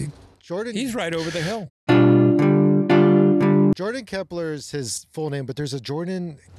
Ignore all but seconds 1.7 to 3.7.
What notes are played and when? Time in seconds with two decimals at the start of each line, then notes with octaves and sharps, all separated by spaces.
1.89 B2 G3 D4 F4
2.39 D3 G3
2.90 D3 G3 D4 F4
3.41 D3 G3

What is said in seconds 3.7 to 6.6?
Jordan Kepler is his full name, but there's a Jordan